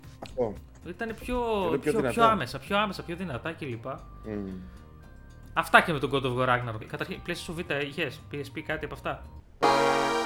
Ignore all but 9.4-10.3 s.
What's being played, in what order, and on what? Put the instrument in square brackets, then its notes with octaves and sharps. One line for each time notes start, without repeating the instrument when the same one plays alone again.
[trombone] C#3 [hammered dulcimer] A#3 E4 [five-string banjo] C#4 G#4 [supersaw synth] A#4 G5